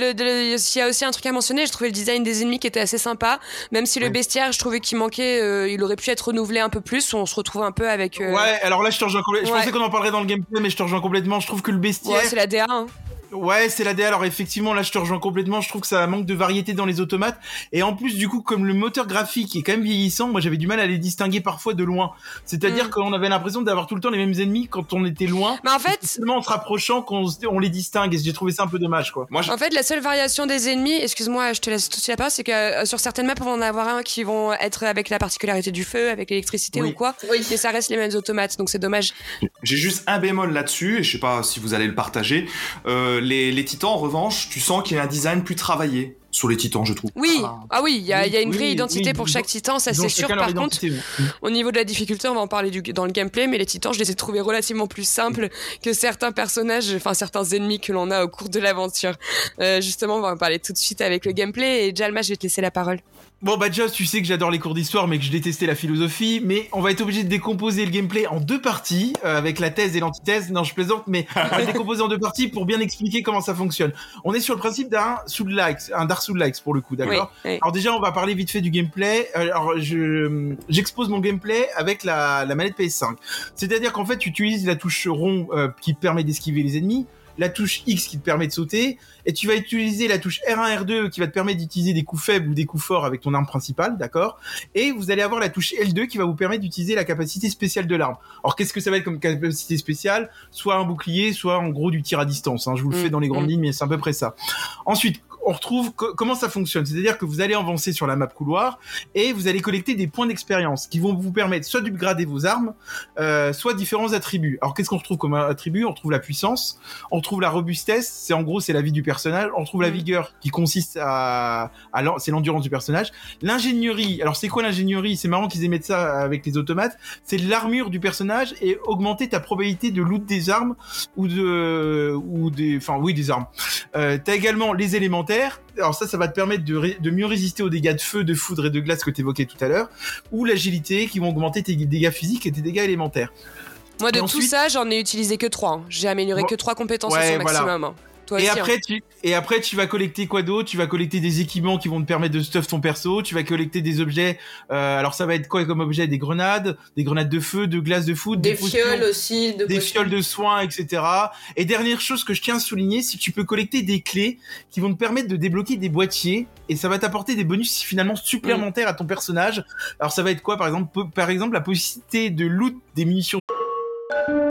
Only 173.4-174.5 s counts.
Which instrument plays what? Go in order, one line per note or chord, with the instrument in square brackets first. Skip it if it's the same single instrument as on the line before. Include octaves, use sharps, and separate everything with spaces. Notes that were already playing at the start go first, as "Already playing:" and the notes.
[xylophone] A#4 C#6
D5 G#5 F#6
[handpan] D4